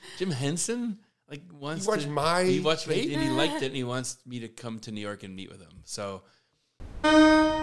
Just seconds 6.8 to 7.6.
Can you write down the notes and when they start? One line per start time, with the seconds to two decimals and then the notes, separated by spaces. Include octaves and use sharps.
7.04 D#4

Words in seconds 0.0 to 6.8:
Jim Henson like once You watched to my he watched my, tape? and he liked it and he wants me to come to New York and meet with him. So